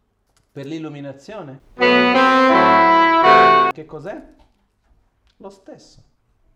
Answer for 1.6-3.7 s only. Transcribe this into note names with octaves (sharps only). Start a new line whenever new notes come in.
B2 F#3 A3 B3
C4
A2 F#3 A3 E4
C3 E3 A3 F#4